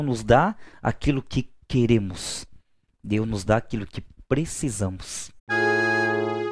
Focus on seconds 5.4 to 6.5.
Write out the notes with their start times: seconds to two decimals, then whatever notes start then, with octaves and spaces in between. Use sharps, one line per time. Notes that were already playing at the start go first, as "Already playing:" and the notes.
5.50 A2 F4 G#4 G#5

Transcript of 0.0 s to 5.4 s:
nos dá aquilo que queremos, Deus nos dá aquilo que precisamos.